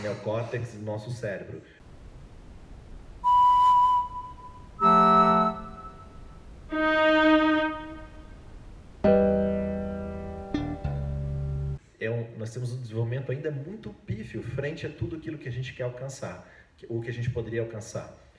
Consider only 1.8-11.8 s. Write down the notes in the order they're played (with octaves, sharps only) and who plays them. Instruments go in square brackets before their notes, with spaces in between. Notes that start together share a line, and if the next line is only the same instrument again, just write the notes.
[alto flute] B5
[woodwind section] F3 A3 G4 F#5 A#5 E6
[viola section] D#4
[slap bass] E2 [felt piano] G3 [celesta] B4 D#5
[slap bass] D#1 D4
C#2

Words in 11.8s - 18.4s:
É um, nós temos um desenvolvimento ainda muito pífio frente a tudo aquilo que a gente quer alcançar, o que a gente poderia alcançar.